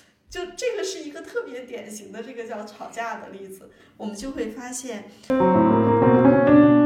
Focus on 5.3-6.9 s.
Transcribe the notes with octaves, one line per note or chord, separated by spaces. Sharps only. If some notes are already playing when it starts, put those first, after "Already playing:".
Already playing: C4
F#3
A2
A#3
A#3
B2 C4
B2
C#4
B2
B2 D4
B2